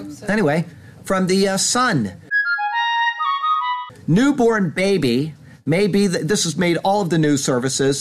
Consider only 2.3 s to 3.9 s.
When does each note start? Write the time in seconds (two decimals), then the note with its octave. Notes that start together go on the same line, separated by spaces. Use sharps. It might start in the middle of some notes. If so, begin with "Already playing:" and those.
2.31 G#6
2.45 F6
2.58 G#5
2.72 A#5
3.19 D#6
3.25 C#6
3.42 D#6
3.60 B5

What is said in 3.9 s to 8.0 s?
newborn baby may be that this has made all of the news services.